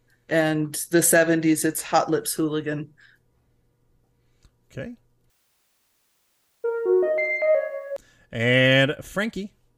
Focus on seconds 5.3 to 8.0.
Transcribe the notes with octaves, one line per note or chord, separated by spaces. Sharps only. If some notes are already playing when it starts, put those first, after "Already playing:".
A#4
F#4
D#5
C7
D#5
C#5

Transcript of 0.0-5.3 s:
And the 70s, it's Hot Lips Hooligan. Okay.